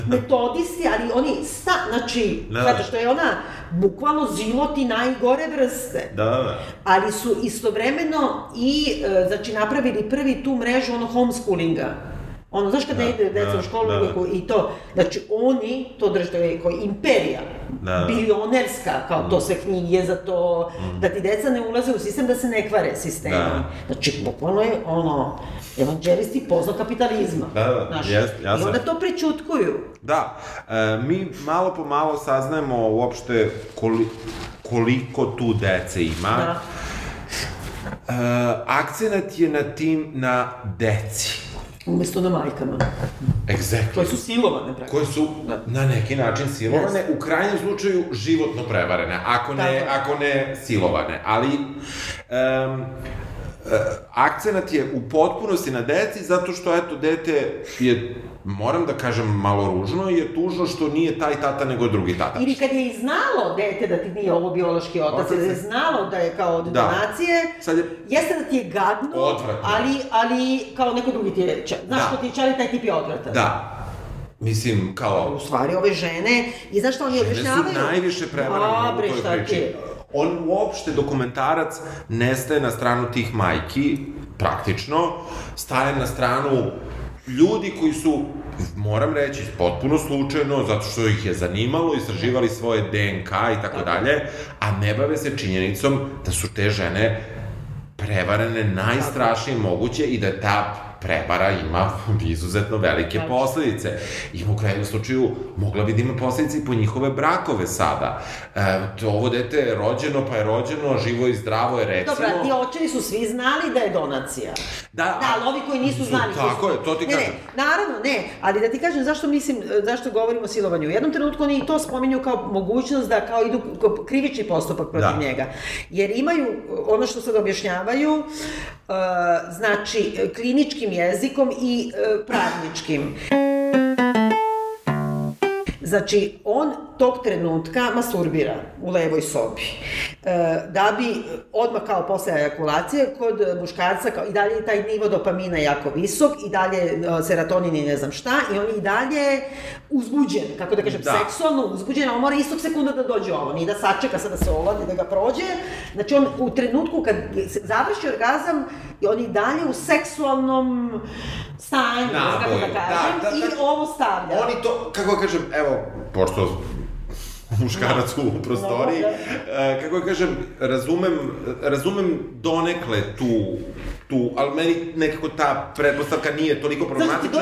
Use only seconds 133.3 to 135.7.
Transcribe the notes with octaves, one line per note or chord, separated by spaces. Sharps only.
C#4
C4
B3
A3
A4
D2
G4